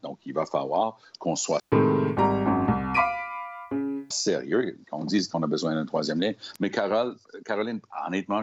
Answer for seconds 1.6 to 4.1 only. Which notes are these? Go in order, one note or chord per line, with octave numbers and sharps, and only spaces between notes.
A2 C3 D#3 G#3
G#1 G3 A#5
G#1 F#2 F#3
C2
F5 B5 D6 B6 D7 D#7
C#3